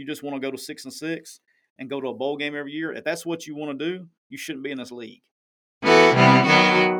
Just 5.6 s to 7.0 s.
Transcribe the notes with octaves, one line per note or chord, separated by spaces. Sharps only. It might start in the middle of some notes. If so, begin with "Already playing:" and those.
E3 B3 F#4 A4
C3 E3 G3 B3
D#3 F#3 B3 F#4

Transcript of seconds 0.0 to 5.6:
you just want to go to six and six and go to a bowl game every year, if that's what you want to do, you shouldn't be in this league